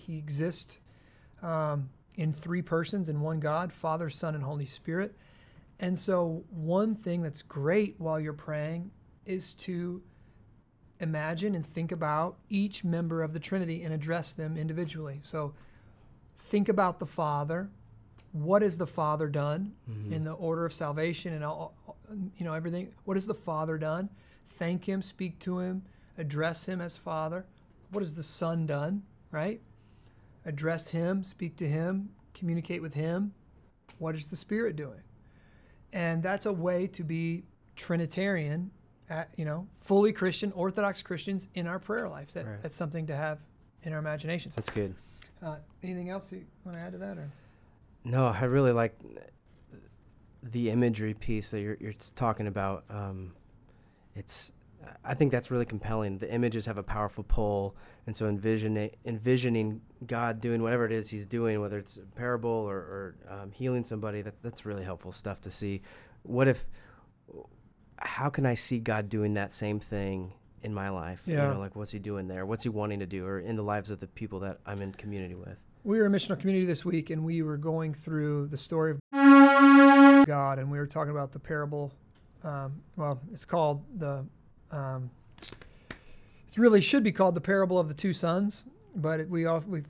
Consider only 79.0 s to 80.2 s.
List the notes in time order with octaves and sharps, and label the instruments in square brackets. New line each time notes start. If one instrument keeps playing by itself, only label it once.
[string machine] C#4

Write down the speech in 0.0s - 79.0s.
He exists um, in three persons in one God, Father, Son, and Holy Spirit. And so, one thing that's great while you're praying is to imagine and think about each member of the Trinity and address them individually. So, think about the Father. What has the Father done mm-hmm. in the order of salvation and all, you know everything? What has the Father done? Thank Him, speak to Him, address Him as Father. What has the Son done? Right? Address Him, speak to Him, communicate with Him. What is the Spirit doing? And that's a way to be Trinitarian, at, you know, fully Christian, Orthodox Christians in our prayer life. That, right. That's something to have in our imaginations. That's good. Uh, anything else you want to add to that? Or? No, I really like the imagery piece that you're, you're talking about. Um, it's I think that's really compelling. The images have a powerful pull, and so envisioning envisioning God doing whatever it is He's doing, whether it's a parable or, or um, healing somebody, that that's really helpful stuff to see. What if? How can I see God doing that same thing in my life? Yeah. You know, like what's He doing there? What's He wanting to do, or in the lives of the people that I'm in community with? We were a missional community this week, and we were going through the story of